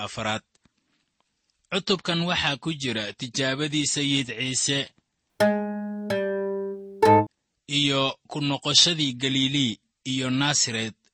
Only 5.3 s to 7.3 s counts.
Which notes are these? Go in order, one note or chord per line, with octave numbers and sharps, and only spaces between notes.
G#3
G3
G#2 A4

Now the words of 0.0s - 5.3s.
afaraad. Cutubkan waxaa ku jira tijaabadii sayid ciise